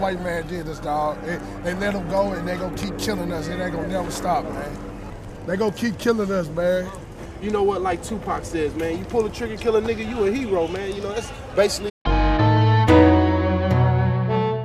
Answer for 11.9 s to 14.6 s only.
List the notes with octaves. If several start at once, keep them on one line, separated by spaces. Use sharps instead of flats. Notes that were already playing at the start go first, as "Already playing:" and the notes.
G1 D#3 F4 G#5
A2 A3 A4
F2 F#3 D#4 E4 B4 C#5
B2
A3